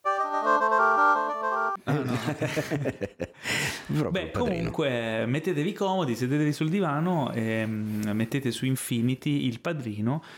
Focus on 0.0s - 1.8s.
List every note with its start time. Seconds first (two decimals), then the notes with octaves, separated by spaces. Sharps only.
0.05 G4 D5
0.20 D4 D#5
0.33 D#5
0.41 A3 C5
0.60 A3 C5
0.71 C5
0.78 G4 A#4
0.97 D4 A#4
1.14 A3 C5
1.29 A3 D5
1.42 C5
1.51 G4 A#4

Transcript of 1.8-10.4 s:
Ah, no. Proprio Beh, il padrino. comunque mettetevi comodi, sedetevi sul divano e mm, mettete su Infinity il padrino.